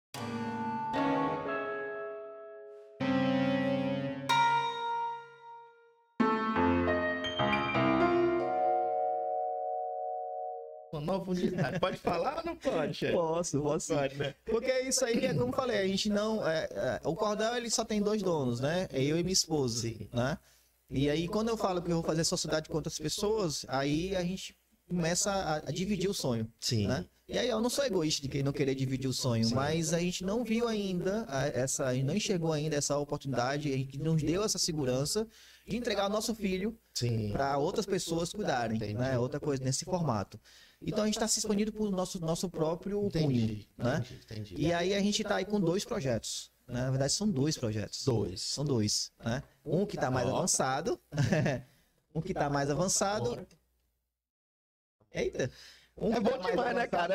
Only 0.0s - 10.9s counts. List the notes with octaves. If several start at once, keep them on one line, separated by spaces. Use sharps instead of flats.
E2 A2 C#3 A#3 D4
D#3 E3 G#3 A#3 B3 C#4
G#4 C#5 E5
G2 C#3 A3 C4 C#5
A#4 A#5 B5
A3
F2
D#5
G7
C#2
D7
C2
F4
A#4 C#5 D#5 F#5